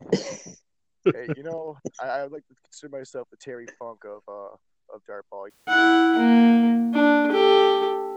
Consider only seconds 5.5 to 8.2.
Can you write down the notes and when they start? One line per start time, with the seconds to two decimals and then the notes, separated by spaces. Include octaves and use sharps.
5.68 E4 F#5
6.18 A#3
6.94 D4
7.31 G4 A4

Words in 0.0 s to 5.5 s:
Hey, you know, I, I would like to consider myself the Terry Funk of uh, of dartball.